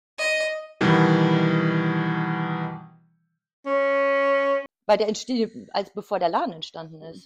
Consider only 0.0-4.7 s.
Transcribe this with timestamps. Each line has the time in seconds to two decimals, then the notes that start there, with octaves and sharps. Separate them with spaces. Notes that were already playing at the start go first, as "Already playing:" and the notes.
0.19 D#5
0.81 B2 D#3 E3 G3
3.66 C#4